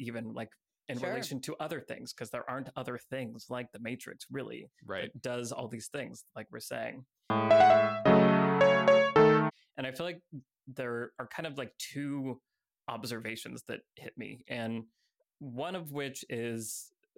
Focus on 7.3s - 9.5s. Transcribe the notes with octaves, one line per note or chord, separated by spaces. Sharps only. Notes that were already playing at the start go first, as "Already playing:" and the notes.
Already playing: A2 G#3
E5
F#5
E5
C#3 F#3 A3 D#5
C#5
C#5
D#3 A3 A4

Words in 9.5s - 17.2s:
and i feel like there are kind of like two observations that hit me. And one of which is